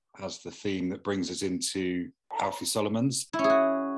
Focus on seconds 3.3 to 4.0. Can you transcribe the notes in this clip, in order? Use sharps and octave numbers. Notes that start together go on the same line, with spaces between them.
E4
C#4
G#4
F#4